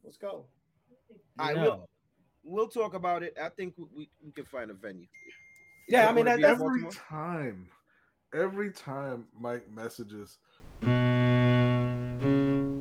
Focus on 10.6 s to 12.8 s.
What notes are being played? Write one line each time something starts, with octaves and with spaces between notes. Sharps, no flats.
B2
C#3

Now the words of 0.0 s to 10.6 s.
Let's go. I No. will. We'll talk about it. I think we, we, we can find a venue. Yeah, I mean, that- be Every time, every time Mike messages